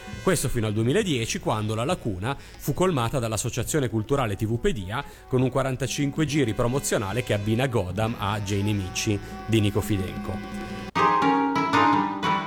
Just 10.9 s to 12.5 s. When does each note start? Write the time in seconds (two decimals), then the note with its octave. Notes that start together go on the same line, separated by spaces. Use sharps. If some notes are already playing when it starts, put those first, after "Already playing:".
10.95 D#4 G4 G#4 C5
11.22 C#4 A#4
11.55 E4 E5
11.73 D4 D#4 F4 G#4
11.93 G3
12.23 G3 E4 F#4 B4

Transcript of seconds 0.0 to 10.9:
Questo fino al 2010, quando la lacuna fu colmata dall'Associazione Culturale TVpedia con un 45 giri promozionale che abbina Godam a Jane Mici di Nico Fidenco.